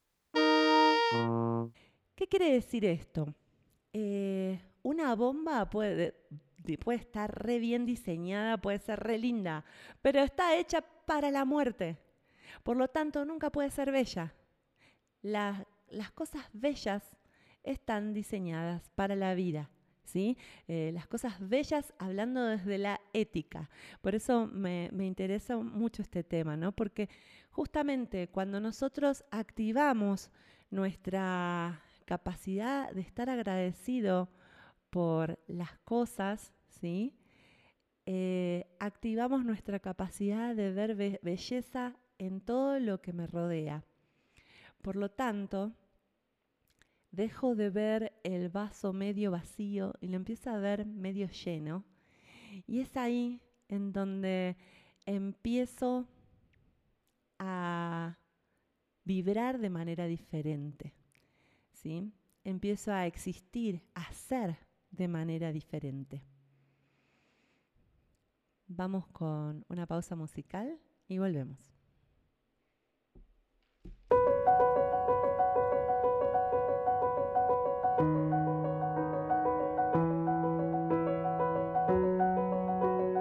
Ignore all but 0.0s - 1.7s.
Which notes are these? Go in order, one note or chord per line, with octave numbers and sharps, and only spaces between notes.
D#4 A#4
A#2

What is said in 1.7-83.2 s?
¿Qué quiere decir esto? Eh, una bomba puede, puede estar re bien diseñada, puede ser re linda, pero está hecha para la muerte. Por lo tanto, nunca puede ser bella. las cosas bellas están diseñadas para la vida. ¿sí? Eh, las cosas bellas hablando desde la ética. Por eso me, interesa mucho este tema, ¿no? Porque justamente cuando nosotros activamos nuestra capacidad de estar agradecido por las cosas, ¿sí? Eh, activamos nuestra capacidad de ver belleza en todo lo que me rodea. Por lo tanto, dejo de ver el vaso medio vacío y lo empiezo a ver medio lleno. Y es ahí en donde empiezo a vibrar de manera diferente. ¿sí? Empiezo a existir, a ser de manera diferente. Vamos con una pausa musical y volvemos.